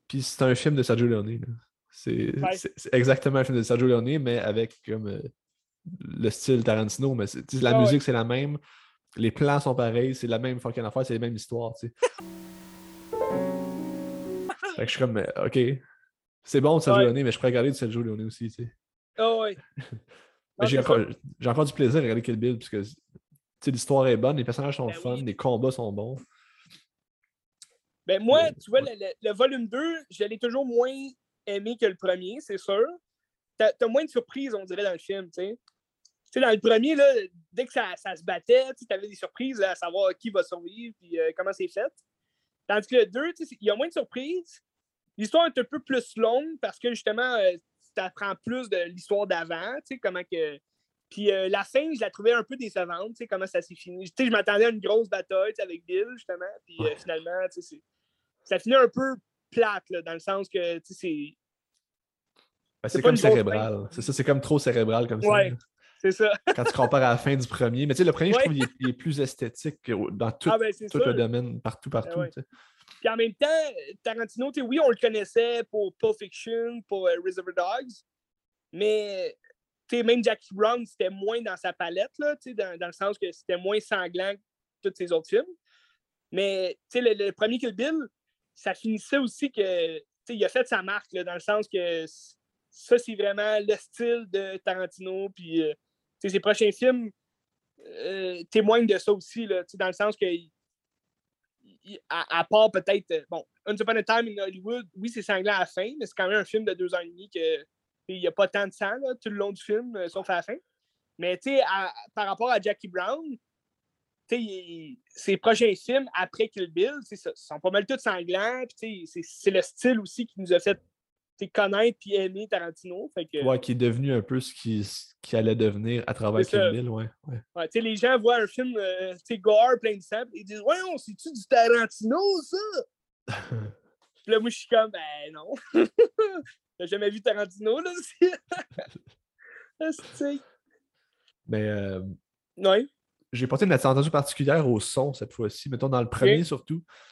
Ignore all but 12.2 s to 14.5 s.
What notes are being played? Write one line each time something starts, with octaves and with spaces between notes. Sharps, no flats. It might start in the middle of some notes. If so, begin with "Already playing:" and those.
Already playing: F#3 E4
A4
C5
C3 F#3 C#4 C#5
D#4
F#4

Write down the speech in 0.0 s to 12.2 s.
puis c'est un film de Sergio Leone. C'est Ouais. exactement un film de Sergio Leone, mais avec comme euh, le style Tarantino, mais la Ah ouais. musique c'est la même, les plans sont pareils, c'est la même fucking affaire, c'est la même histoire, tu sais.